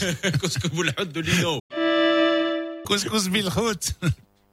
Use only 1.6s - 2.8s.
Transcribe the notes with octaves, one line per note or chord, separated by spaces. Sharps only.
E4 D5